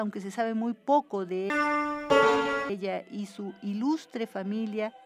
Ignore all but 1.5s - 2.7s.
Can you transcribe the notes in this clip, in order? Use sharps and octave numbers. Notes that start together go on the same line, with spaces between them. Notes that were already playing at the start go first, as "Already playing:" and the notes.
Already playing: D4
C#4 A4 C#5
A#3
C#4
C#4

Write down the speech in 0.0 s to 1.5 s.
aunque se sabe muy poco de